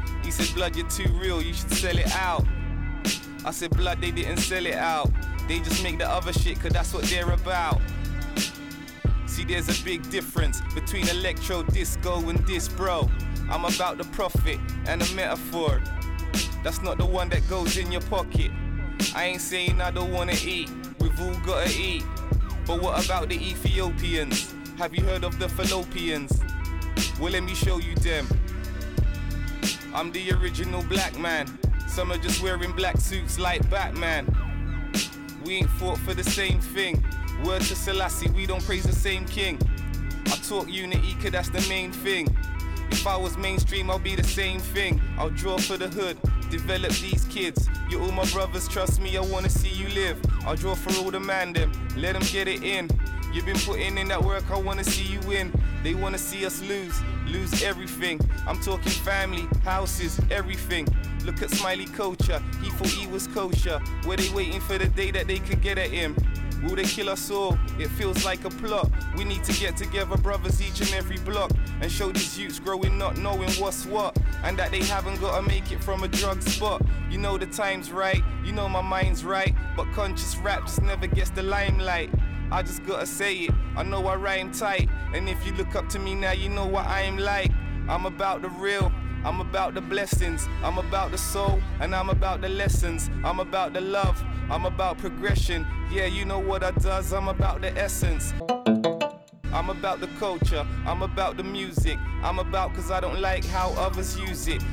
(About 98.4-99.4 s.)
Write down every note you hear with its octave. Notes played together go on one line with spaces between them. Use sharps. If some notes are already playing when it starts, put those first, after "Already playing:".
Already playing: E3
B3
A2
E3
D4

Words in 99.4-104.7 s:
I'm about the culture, I'm about the music. I'm about cause I don't like how others use it.